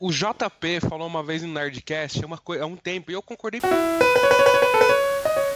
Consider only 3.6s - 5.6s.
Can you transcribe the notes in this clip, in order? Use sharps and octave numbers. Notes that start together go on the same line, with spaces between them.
F#4
E4
B4
B4
C#5
B4
C#5
B4
C#5
B4
A4
B4
C#5
D#5
C#5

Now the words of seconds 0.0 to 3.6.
O JP falou uma vez no Nerdcast, é uma há um tempo, e eu concordei